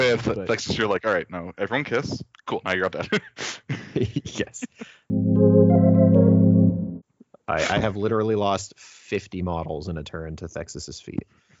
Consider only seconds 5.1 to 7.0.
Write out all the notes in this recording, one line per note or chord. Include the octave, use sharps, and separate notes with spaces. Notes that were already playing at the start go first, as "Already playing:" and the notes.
Already playing: G#2 F3 G#3 C4
G#4 C5
F5
C5 E5
C5 E5
A#4 C#5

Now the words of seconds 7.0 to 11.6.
I, I have literally lost 50 models in a turn to Thexus's feat,